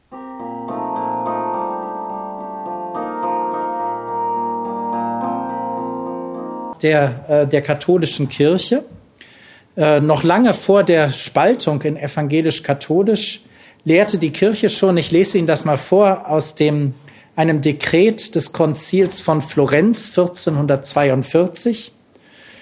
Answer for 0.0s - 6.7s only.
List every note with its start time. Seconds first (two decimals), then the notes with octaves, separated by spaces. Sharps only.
0.11 C4 G4 A#4
0.39 A#2
0.68 F3 A3 D#4
0.96 A#2
1.25 F3 A3 D#4
1.54 G3
1.82 D4 G4
2.09 G3
2.38 D4 G4
2.66 F3
2.94 A#3 D#4 A#4
3.23 F3
3.51 A#3 D#4 A#4
3.79 A#2
4.07 G3 A#3
4.36 A#2
4.65 G3 A#3
4.93 A#2
5.21 F3 C4
5.49 A#2
5.77 F3 C4
6.06 F3
6.34 A#3 D#4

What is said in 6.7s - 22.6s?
der, äh, der katholischen Kirche. Äh, noch lange vor der Spaltung in evangelisch-katholisch lehrte die Kirche schon, ich lese Ihnen das mal vor, aus dem, einem Dekret des Konzils von Florenz 1442.